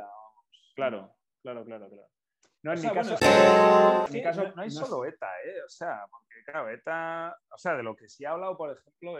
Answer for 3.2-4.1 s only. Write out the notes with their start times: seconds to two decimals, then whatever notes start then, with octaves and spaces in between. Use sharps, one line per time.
3.21 F#3 G#3 C4 A4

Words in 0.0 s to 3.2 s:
vamos. Claro, claro, claro, claro. No, en mi caso,